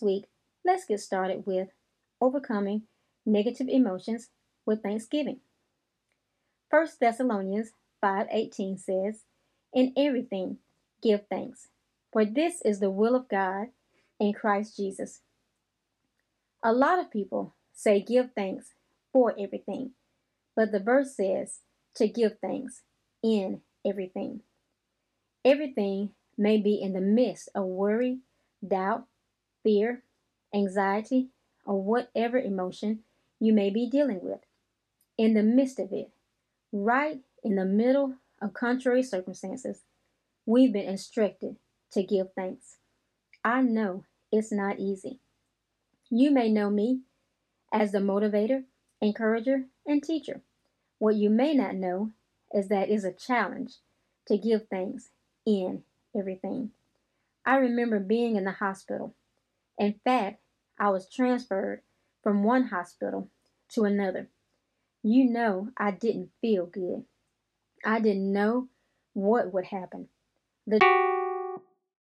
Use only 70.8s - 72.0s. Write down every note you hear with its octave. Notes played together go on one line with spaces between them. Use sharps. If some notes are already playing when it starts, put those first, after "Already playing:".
F#4 G4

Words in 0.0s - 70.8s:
week, let's get started with overcoming negative emotions with thanksgiving. 1 Thessalonians 5:18 says, "In everything give thanks, for this is the will of God in Christ Jesus." A lot of people say give thanks for everything, but the verse says to give thanks in everything. Everything may be in the midst of worry, doubt, fear, anxiety, or whatever emotion you may be dealing with. In the midst of it, right in the middle of contrary circumstances, we've been instructed to give thanks. I know it's not easy. You may know me as the motivator, encourager, and teacher. What you may not know is that it's a challenge to give thanks in everything. I remember being in the hospital. In fact, I was transferred from one hospital to another. You know, I didn't feel good. I didn't know what would happen. The